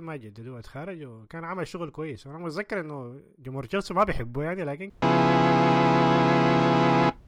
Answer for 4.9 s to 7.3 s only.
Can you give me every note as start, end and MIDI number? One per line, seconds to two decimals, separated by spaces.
5.02 7.09 49
5.02 7.09 53
5.02 7.09 59
5.02 7.09 64
5.02 7.09 68